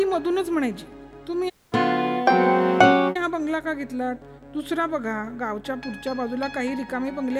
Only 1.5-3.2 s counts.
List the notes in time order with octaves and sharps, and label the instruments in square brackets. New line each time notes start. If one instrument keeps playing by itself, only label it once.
[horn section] D3 F#3 F4 [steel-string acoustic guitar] B3
[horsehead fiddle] F#3 [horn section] G#3 A#3 C4 [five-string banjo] G5
[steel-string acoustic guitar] C#4 G4 [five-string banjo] F#5